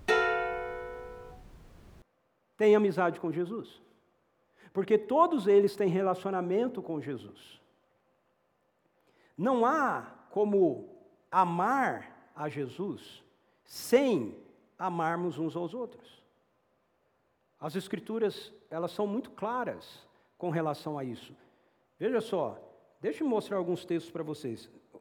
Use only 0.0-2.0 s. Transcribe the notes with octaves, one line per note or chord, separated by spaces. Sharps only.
F#4 A4 B4 F5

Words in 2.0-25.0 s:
têm amizade com Jesus. Porque todos eles têm relacionamento com Jesus. Não há como amar a Jesus sem amarmos uns aos outros. As escrituras, elas são muito claras com relação a isso. Veja só, deixa eu mostrar alguns textos para vocês.